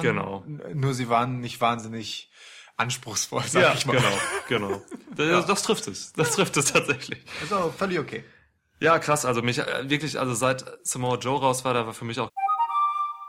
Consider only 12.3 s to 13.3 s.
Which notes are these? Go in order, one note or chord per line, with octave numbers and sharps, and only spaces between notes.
G5
D#6
A#5
D6